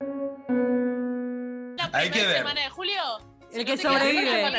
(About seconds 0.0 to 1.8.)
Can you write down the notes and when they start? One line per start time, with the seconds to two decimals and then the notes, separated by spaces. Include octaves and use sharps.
0.01 C#4
0.49 B3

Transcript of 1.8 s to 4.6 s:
la primera semana de julio. El que sobrevive. La semana